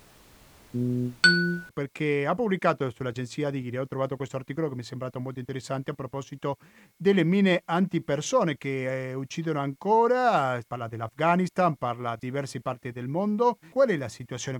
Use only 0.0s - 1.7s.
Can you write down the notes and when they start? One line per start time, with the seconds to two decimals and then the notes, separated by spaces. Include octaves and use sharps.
0.74 B2
1.24 F3 F#6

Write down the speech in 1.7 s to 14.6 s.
Perché ha pubblicato sull'agenzia di Dire, ho trovato questo articolo che mi è sembrato molto interessante a proposito delle mine antipersone che eh, uccidono ancora, parla dell'Afghanistan, parla di diverse parti del mondo. Qual è la situazione?